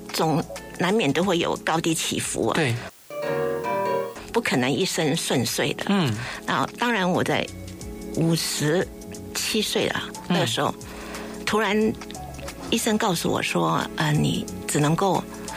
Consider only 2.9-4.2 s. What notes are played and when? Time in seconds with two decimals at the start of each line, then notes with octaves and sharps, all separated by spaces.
3.10 D5
3.22 E2 D3 F#3 A#3 A#4 C#5
3.64 A#2 G3 D5
3.85 A#4 C#5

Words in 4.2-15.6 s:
不可能一生顺遂的。嗯，那当然我在五十。七岁了，那个时候，嗯、突然医生告诉我说：“呃，你只能够